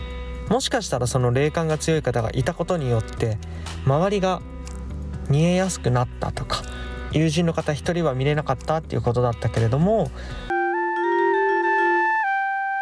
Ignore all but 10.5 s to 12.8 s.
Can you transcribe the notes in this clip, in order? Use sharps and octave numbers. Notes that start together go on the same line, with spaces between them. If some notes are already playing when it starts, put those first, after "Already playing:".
Already playing: F4 G5
A5
F4
G4 A#5
F4
G4
G4 A5
F4
G4 A5
F4
G5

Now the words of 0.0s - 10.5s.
もしかしたらその霊感が強い方がいたことによって周りが見えやすくなったとか友人の方一人は見れなかったっていうことだったけれども